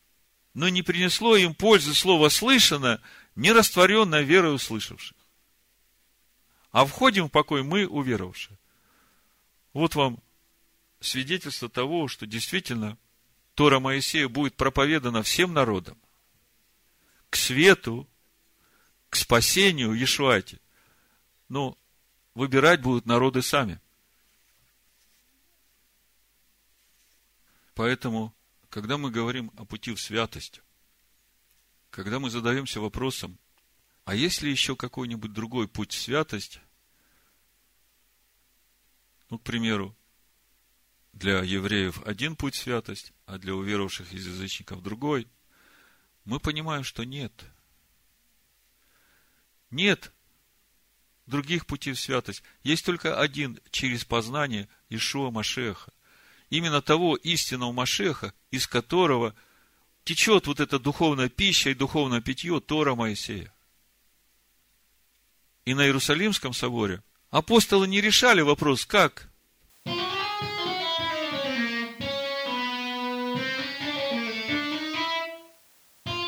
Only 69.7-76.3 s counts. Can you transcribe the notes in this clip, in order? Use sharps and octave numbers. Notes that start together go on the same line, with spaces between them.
F4
F#4
G4
G#4
G#4
F4
F#4
E4
E4
D#4
D4
C#4
C4
A#3
C#4
B3
C4
C#4
D4
C#4
A#3
A3
D4
D#4
E4
F4